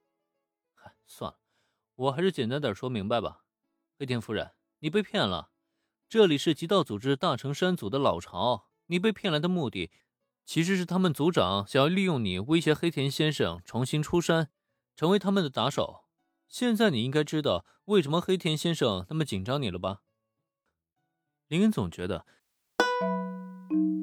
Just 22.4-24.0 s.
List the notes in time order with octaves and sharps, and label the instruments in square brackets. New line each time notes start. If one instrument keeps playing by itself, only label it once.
[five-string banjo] B4
[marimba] F#3 E5 B5
F#3 D#4